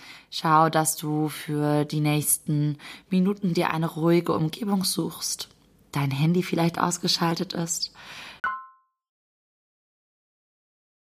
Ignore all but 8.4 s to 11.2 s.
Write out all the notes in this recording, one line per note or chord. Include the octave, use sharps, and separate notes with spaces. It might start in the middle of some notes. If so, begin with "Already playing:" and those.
C6 E6 F#6